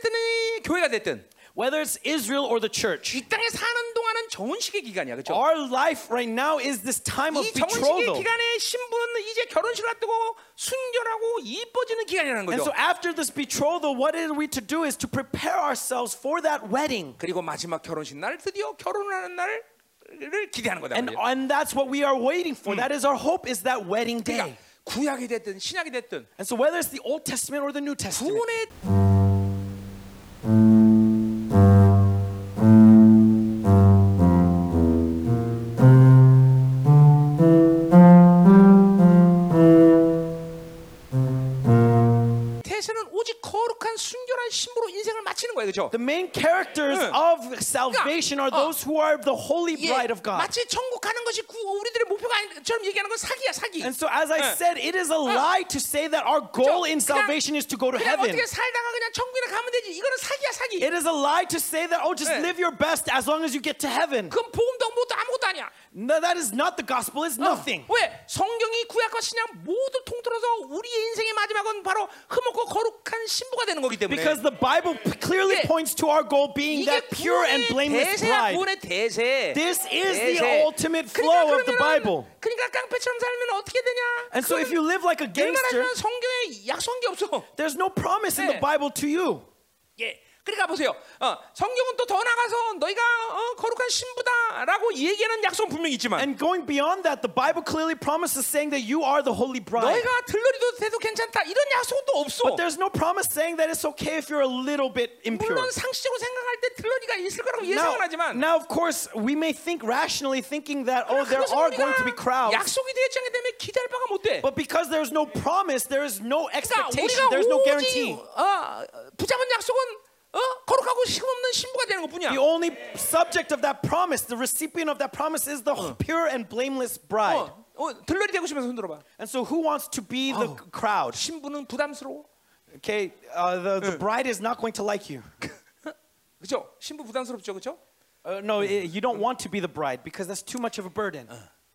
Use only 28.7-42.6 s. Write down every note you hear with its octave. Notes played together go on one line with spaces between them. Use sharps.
G2
A2
G2
A2
G2
F2
E2
A#2
C3
D3
E3
F3
G3
F3
E3
C3
A#2